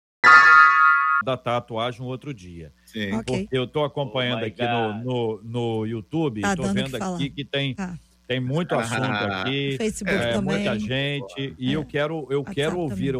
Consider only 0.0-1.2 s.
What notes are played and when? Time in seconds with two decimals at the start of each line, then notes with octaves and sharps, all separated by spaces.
0.24 C#6 D#6 F6 G#6 A6 B6